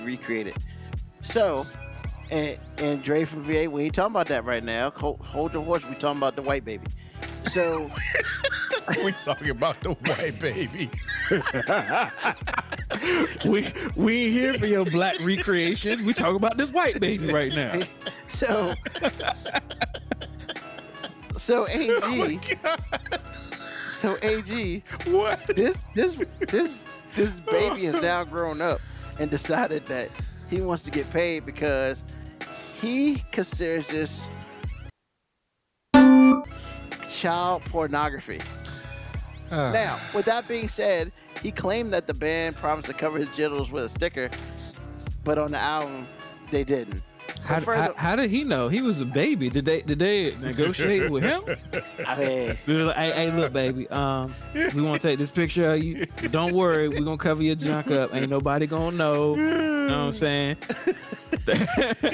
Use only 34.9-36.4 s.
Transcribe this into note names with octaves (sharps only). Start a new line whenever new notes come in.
C4 D4 D6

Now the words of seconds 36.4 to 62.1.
child pornography. Ah. Now, with that being said, he claimed that the band promised to cover his genitals with a sticker, but on the album they didn't. How, further- how, how did he know he was a baby? Did they did they negotiate with him? I mean, They were like, hey, hey, look, baby. Um, we want to take this picture of you. Don't worry, we're gonna cover your junk up. Ain't nobody gonna know. You know what I'm saying?